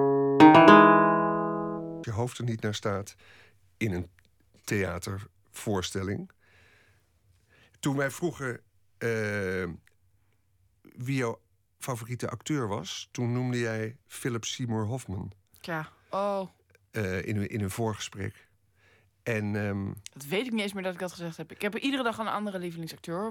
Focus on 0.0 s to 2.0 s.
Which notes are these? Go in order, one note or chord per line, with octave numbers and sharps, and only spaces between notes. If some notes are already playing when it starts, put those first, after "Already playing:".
Already playing: C#3
D#3
E3
G#3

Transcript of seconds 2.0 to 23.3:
je hoofd er niet naar staat. in een theatervoorstelling. Toen wij vroegen eh, wie jouw favoriete acteur was. toen noemde jij Philip Seymour Hoffman. Ja. Oh, eh, in, een- in een voorgesprek. En. ehm, dat weet ik niet eens meer dat ik dat gezegd heb. Ik heb iedere dag een andere lievelingsacteur,